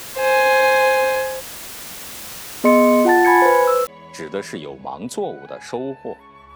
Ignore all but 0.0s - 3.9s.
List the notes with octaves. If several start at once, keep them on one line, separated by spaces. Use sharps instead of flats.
C5 G#5
B3 G#4 D#5 C6 C#7
F4 F#5 A5 A6
G#5 B5 G#6 C#7
B4 C5
E6